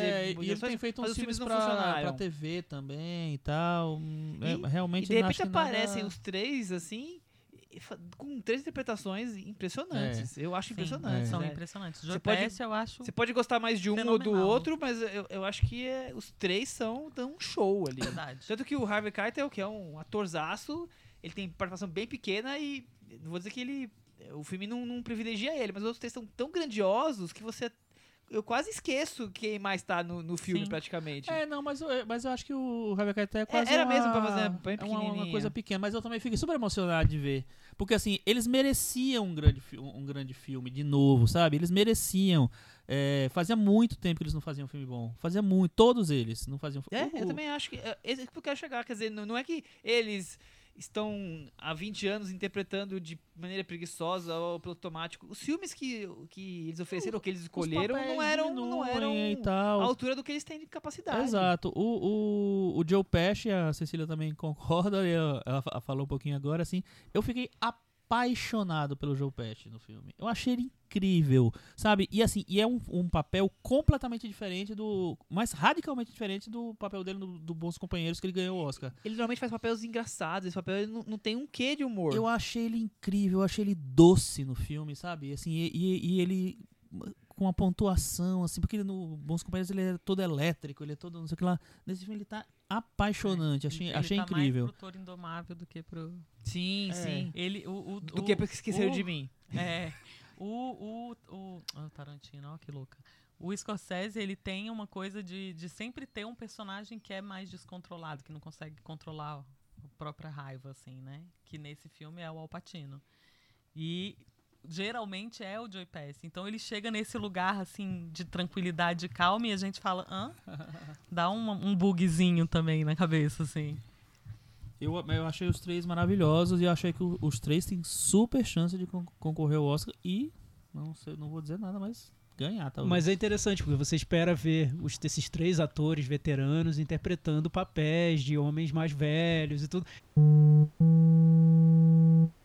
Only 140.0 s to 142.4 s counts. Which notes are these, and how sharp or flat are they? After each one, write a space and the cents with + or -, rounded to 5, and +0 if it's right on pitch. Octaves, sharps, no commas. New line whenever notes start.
D3 +45
E3 -20